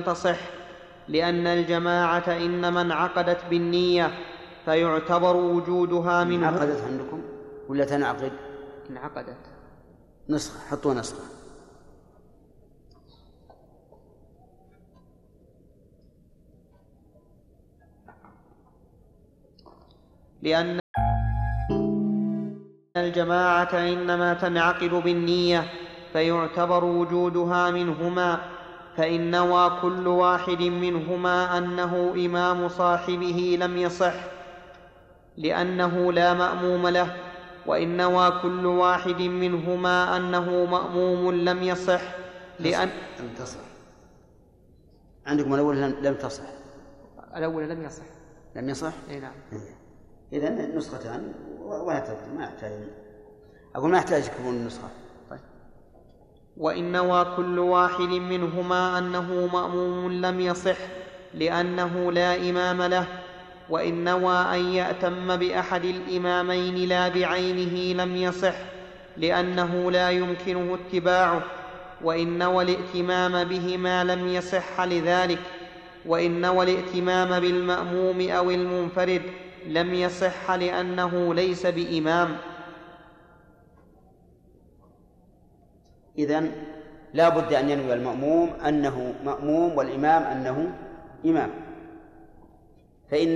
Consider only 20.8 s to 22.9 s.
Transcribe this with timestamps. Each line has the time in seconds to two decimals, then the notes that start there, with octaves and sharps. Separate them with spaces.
20.94 A#1 A2 F5 G5 G#5 G#6
21.69 D3 G#3 E4 G4